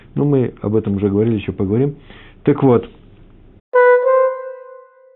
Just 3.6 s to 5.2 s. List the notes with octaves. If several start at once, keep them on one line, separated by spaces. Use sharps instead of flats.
B4
C5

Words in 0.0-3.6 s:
но мы об этом уже говорили, еще поговорим. Так вот,